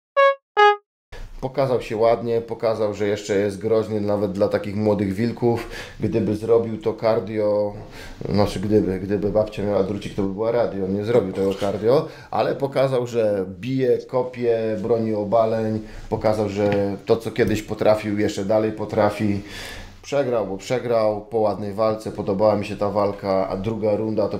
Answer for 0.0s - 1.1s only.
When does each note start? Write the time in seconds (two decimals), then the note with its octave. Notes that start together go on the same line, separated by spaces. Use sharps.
0.17 C#5
0.57 G#4